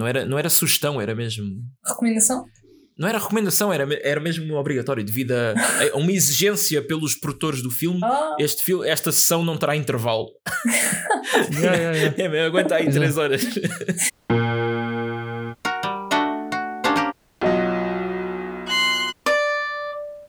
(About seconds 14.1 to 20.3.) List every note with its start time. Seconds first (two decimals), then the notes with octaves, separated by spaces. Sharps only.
14.30 A#2
15.65 F#4 A#4
15.83 G3
16.11 A3 D4 F#4 D#5 E5
16.52 F#4
16.84 A#3 C#4 D4 G4 C5
16.96 A#3 G4 A#4
17.41 B1 F#3 F4 F#4 D#5
18.67 C6 F#6
19.26 D5